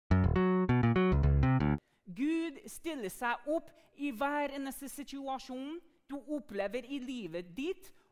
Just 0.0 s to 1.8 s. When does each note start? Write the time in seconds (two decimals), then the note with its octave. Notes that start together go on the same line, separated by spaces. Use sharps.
0.11 F#2
0.24 D#1
0.36 F#3
0.69 B2
0.83 A#2
0.96 F#3
1.12 C#2
1.23 C#2
1.43 C3
1.60 D2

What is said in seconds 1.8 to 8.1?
Gud stiller seg opp i hver eneste situasjon du opplever i livet ditt,